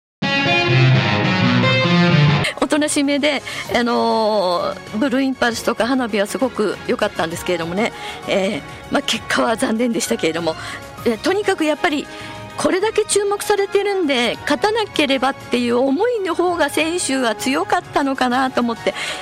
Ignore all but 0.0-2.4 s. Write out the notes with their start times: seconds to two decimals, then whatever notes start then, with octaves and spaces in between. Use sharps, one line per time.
0.23 C#4
0.46 F4
0.69 C3
0.95 G#2
1.24 F#3
1.42 B2
1.63 C5
1.85 F3
2.10 D3
2.27 G#2